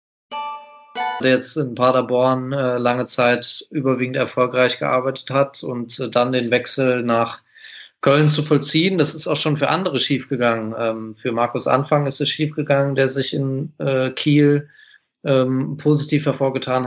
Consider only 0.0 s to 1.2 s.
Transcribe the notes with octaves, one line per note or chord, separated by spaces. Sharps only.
D5 A5 D6
B4 F#5 A5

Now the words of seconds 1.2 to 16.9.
der jetzt in Paderborn äh, lange Zeit überwiegend erfolgreich gearbeitet hat und äh, dann den Wechsel nach Köln zu vollziehen. Das ist auch schon für andere schiefgegangen. Ähm, für Markus Anfang ist es schiefgegangen, der sich in äh, Kiel ähm, positiv hervorgetan